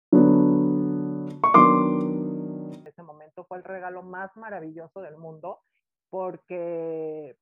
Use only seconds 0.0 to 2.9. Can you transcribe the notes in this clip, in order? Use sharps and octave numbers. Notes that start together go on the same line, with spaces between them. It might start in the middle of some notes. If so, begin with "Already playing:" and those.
D3 F#3 B3 D4
C#6
D#3 F#3 B3 D4 C6 D6